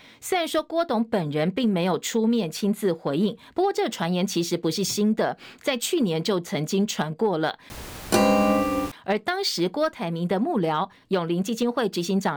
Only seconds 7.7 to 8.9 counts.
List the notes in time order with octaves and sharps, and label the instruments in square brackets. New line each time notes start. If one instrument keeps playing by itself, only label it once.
[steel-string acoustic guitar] G2 G4 [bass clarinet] G#3 [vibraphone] C#4 C5